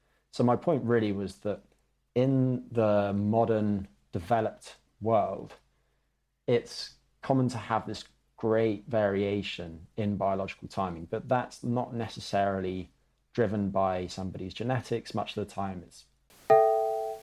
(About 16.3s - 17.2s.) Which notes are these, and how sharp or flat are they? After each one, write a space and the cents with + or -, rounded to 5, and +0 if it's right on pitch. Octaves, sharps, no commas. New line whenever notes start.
A4 +0 E5 +0 G5 -15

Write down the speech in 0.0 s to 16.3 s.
So, my point really was that in the modern developed world, it's common to have this great variation in biological timing, but that's not necessarily driven by somebody's genetics. Much of the time, it's